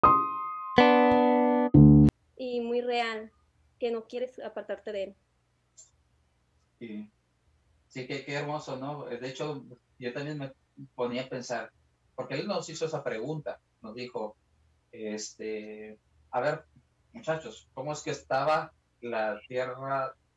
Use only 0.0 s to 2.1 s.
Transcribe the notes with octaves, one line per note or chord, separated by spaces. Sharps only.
C6 D#6
B3 D4
D2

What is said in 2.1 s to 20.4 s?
y muy real, que no quieres apartarte de él. Sí, sí que qué hermoso, ¿no? De hecho, yo también me ponía a pensar, porque él nos hizo esa pregunta, nos dijo, este, a ver, muchachos, ¿cómo es que estaba la tierra